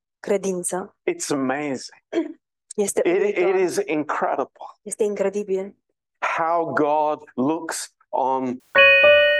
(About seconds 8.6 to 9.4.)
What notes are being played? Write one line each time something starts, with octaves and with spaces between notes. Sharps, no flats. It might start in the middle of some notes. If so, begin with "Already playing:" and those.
C#5 F#6 A#6 D#7 F#7
D5